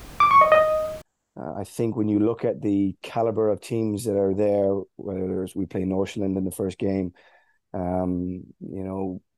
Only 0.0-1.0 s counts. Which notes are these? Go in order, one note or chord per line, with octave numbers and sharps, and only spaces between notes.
D6
C#6
D#5
D#5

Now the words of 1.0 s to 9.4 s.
Uh, I think when you look at the caliber of teams that are there, whether we play Nordsjælland in the first game, um, you know,